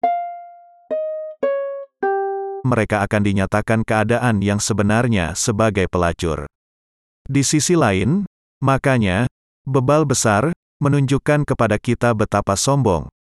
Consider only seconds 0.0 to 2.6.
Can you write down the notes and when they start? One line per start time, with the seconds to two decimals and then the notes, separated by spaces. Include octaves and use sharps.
0.03 F5
0.91 D#5
1.43 C#5
2.03 G4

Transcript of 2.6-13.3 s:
mereka akan dinyatakan keadaan yang sebenarnya sebagai pelacur. Di sisi lain, makanya, bebal besar, menunjukkan kepada kita betapa sombong,